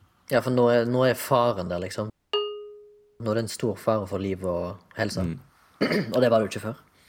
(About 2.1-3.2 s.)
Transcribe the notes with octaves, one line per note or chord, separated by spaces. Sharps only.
G#4